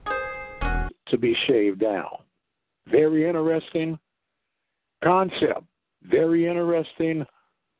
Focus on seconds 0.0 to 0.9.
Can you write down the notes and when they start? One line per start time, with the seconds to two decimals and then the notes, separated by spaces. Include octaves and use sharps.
0.06 G#4 C5
0.61 E1 C#4 F#4